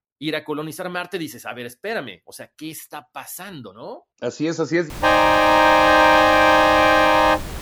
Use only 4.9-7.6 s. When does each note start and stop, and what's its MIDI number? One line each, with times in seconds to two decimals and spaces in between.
5.03 7.33 63
5.03 7.33 72
5.03 7.33 74
5.03 7.33 79
5.03 7.33 80
5.03 7.33 82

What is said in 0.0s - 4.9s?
ir a colonizar Marte, dices, a ver, espérame, o sea, ¿qué está pasando, no? Así es, así es.